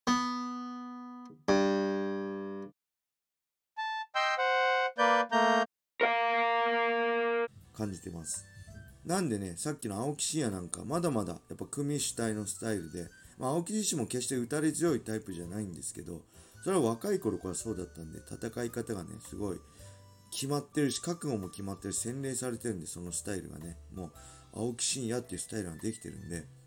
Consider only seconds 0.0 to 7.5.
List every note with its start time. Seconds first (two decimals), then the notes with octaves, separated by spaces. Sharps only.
0.07 B3
1.49 G2
3.78 A5
4.15 D#5 G5 C6 E6 G6
4.38 C5 F#5
4.98 A#3 B4 D5 G6
5.32 A3 A#3 A#5 G6
6.01 A#4 F5